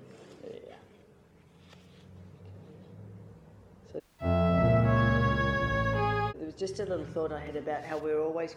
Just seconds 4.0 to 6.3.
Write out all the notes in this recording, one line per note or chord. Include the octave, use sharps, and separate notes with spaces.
F2 E5
C#2 A#2
C#5
A1
G#4